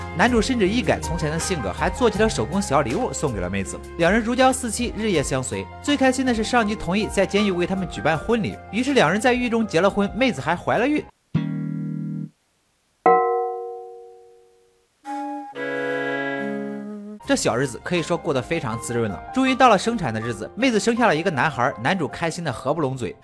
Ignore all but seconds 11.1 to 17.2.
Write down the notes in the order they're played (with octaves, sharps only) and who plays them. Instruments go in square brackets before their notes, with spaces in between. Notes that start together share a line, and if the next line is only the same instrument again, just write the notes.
[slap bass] D#3 G3 A#3 C#4
[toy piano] F#4 A#4 F5 F#5
[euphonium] D4 [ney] G#5
[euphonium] C#3 [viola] C#4 E4 [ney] B4
[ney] G#3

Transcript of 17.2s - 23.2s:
这小日子可以说过得非常滋润了。终于到了生产的日子，妹子生下了一个。男孩，男主开心的合不拢嘴。